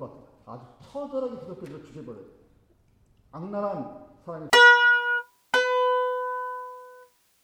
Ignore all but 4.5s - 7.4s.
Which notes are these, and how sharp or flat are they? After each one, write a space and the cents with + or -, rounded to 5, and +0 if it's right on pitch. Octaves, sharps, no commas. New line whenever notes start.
B4 -40
B4 +25